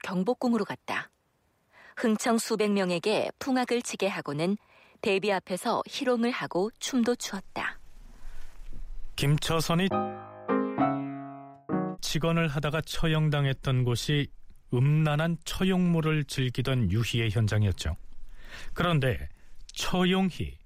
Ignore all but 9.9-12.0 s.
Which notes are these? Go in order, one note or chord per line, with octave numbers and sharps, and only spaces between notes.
G#1 G5 D#6
G#3 C4 A#4 D6
C#3 E5 F#5 E6
D#3 F#3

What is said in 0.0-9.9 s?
경복궁으로 갔다. 흥청 수백 명에게 풍악을 치게 하고는 대비 앞에서 희롱을 하고 춤도 추었다. 김처선이